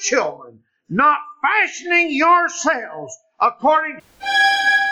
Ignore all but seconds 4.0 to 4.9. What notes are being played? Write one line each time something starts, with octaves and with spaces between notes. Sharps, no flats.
G5 G#6